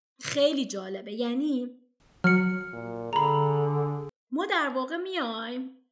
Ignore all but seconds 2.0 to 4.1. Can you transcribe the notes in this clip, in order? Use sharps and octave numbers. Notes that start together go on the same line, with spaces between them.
F#3 F6 C#7
A#2
D3 G#4 A#5 B5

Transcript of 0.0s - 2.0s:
خیلی جالبه. یعنی